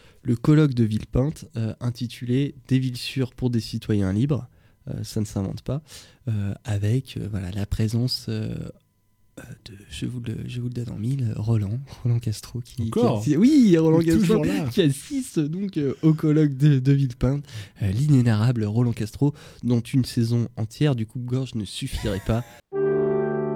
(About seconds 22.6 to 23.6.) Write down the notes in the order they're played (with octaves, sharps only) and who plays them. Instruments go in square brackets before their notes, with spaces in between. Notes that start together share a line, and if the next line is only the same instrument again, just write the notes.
[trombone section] D2 D3 A3 G4